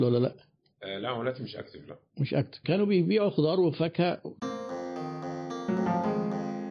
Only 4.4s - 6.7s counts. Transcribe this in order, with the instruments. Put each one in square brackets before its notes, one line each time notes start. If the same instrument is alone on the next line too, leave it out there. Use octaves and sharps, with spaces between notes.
[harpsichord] A#3 [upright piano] C4
[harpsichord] F2
D#3
F2
A#3
[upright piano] F#3
[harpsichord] F2
[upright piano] F3
[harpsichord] D#3 [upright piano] G#3
[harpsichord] F2